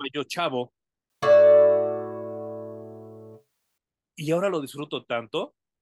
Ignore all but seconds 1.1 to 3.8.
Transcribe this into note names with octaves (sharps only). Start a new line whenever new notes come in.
A2 E4 F#4 D5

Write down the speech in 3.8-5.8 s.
y ahora lo disfruto tanto,